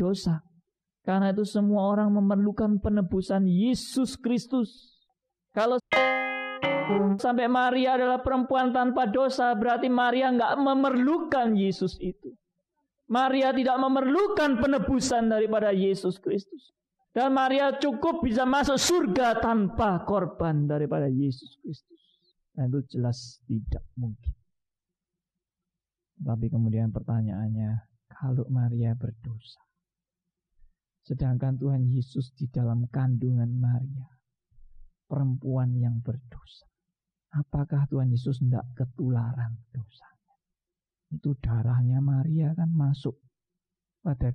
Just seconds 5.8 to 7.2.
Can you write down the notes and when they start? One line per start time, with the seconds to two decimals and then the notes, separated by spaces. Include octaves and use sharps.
5.93 C4 G#4 D#5
6.63 D#3 F#3 C#4 D4
6.89 G3 G#4